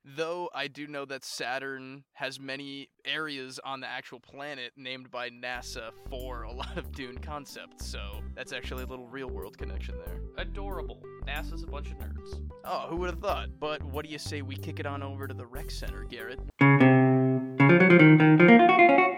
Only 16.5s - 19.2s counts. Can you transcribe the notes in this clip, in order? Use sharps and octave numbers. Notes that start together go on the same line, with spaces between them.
C#3
C3
C#3
F3
F#3
F3
D#3
D#3
F3
A#3
F4
F#4
F4
C#4
F#4